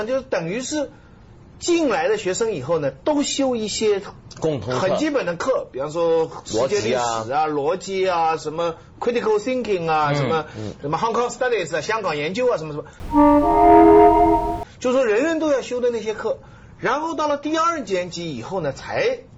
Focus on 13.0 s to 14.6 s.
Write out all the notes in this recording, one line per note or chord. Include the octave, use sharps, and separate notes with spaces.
D4 A#5
E4 G#4 F5 A#5